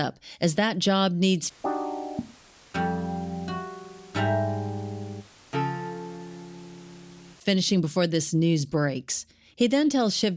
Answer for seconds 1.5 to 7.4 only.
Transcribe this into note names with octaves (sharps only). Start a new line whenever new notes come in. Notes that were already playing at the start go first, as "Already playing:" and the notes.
D4 D#4 F#4 G4 D#5
F2 G3
F#4
G#2 G3 E5 A#5
C#3 F3 A4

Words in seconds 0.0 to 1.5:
up, as that job needs